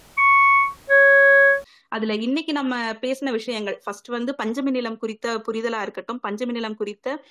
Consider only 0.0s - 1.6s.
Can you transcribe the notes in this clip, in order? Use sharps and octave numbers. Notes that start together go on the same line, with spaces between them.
C#6
C#5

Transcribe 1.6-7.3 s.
அதுல இன்னைக்கு நம்ம பேசின விஷயங்கள் ஃபர்ஸ்ட் வந்து பஞ்சமி நிலம் குறித்த புரிதலா இருக்கட்டும் பஞ்சமி நிலம் குறித்த